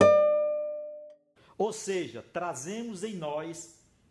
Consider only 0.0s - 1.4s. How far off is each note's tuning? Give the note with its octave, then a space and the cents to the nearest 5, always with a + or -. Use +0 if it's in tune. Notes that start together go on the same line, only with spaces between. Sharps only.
D5 +35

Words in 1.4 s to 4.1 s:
Ou seja, trazemos em nós